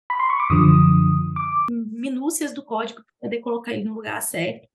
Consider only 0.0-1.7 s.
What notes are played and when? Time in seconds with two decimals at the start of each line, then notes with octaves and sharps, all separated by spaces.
0.10 B5
0.20 C6
0.30 C#6
0.40 D6
0.50 F#2 D3 F3 D#6
1.36 D6